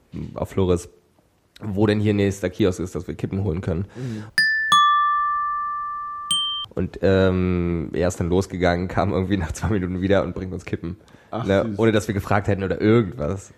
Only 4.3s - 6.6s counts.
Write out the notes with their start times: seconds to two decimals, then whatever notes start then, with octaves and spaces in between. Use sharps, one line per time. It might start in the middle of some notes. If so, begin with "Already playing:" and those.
4.38 A6
4.72 D6
6.31 G7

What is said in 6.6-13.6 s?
Und ähm, er ist dann losgegangen, kam irgendwie nach zwei Minuten wieder und bringt uns Kippen. Ach, ne, ohne dass wir gefragt hätten oder irgendwas.